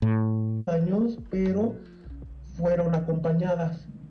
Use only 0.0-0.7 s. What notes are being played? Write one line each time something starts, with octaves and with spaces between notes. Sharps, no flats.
A2